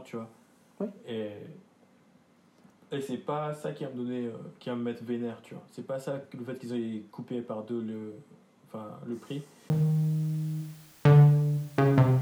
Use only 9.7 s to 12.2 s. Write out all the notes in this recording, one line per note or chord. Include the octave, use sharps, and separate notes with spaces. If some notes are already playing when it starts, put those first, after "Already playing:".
Already playing: D#3
D3
C#3
C3